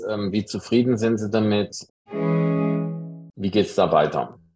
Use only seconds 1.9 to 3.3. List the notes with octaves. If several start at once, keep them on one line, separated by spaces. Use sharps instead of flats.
E3 G#3 C#4 G#4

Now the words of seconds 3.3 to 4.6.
Wie geht es da weiter?